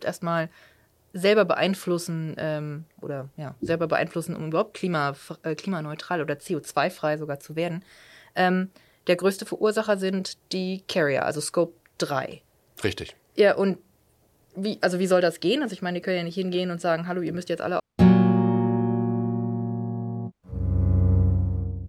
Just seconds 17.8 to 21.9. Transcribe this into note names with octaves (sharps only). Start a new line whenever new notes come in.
A#2 F#3 G3
C2 F#2